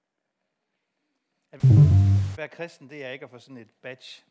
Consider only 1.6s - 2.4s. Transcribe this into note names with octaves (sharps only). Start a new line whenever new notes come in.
C3
G#2
D3
F#2
G2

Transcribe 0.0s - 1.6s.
At